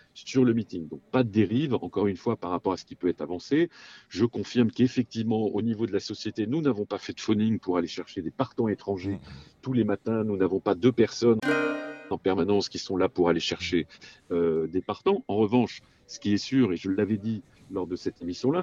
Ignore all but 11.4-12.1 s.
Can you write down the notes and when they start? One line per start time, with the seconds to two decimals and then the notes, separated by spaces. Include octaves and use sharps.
11.42 C4
11.45 D4
11.48 A#4
11.51 D#5